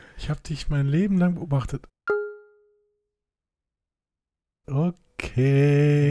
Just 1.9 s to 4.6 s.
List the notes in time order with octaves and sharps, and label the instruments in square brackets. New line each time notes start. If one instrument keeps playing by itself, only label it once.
[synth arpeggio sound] G#4 F6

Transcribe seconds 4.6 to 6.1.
Okay.